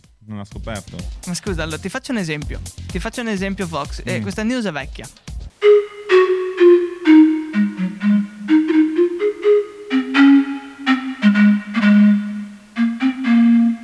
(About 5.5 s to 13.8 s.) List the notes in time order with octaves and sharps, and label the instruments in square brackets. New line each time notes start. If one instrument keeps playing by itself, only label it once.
[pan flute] G#4
F#4
F4
D#4
G#3
F#3
G#3
D#4
F4
D#4
F4
G#4
G#4
C4
C#4
C4
G#3
G#3
A#3
G#3
A#3
C4
A#3